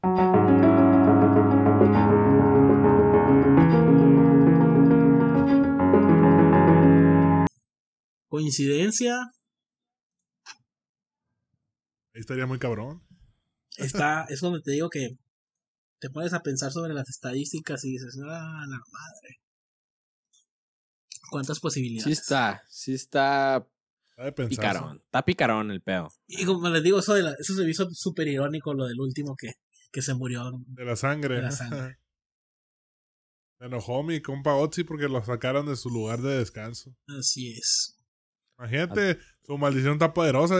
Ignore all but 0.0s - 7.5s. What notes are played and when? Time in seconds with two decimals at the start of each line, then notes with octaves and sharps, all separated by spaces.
0.03 F#3
0.18 F#3
0.34 G#2
0.48 C#4
0.63 E4
0.77 C#4
0.93 C#4
1.07 G#2
1.22 G#2
1.36 G#2
1.51 C#4
1.66 G#2
1.81 G#3
1.95 E2
2.10 E2
2.25 C#3
2.39 E2
2.55 C#3
2.69 G#3
2.84 E2
2.98 E2
3.13 E2
3.28 C#3
3.43 C#3
3.57 E3
3.73 A#3
3.88 C#3
4.01 C#3
4.17 A#3
4.31 C#3
4.47 E3
4.61 A#3
4.75 C#3
4.91 A#3
5.05 C#3
5.20 A#3
5.34 C#4
5.50 C#4
5.63 C#4
5.79 F#2
5.93 G#3
6.09 E3
6.23 F#2
6.38 E3
6.52 F#2
6.67 E3
6.82 C#4